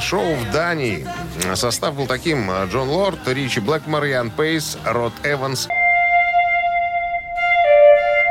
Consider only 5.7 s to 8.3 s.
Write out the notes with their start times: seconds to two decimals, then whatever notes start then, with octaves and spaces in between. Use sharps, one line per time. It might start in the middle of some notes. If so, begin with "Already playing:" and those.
Already playing: F5
7.35 F5
7.64 D5
7.94 F5